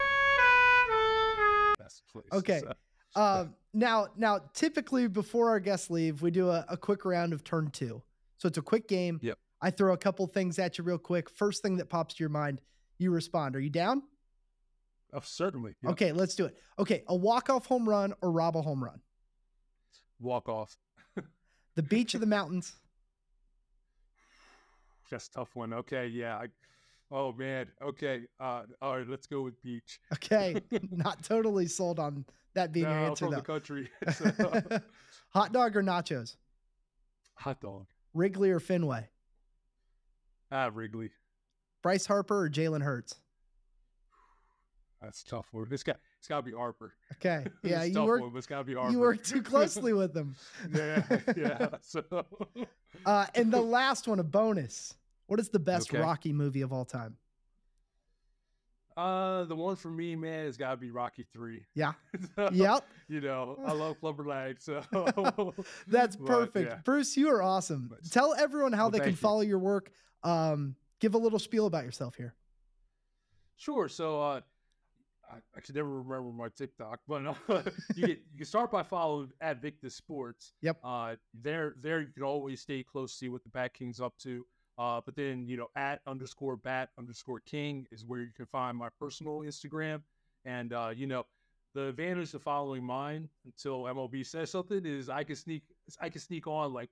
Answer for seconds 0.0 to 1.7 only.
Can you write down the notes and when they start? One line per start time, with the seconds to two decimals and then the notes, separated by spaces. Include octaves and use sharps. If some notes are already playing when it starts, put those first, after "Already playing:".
Already playing: C#5
0.38 B4
0.88 A4
1.37 G#4